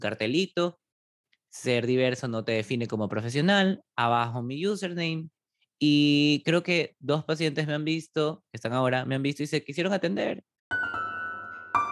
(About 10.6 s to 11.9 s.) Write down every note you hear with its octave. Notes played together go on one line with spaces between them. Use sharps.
F#6
F6
E6
D6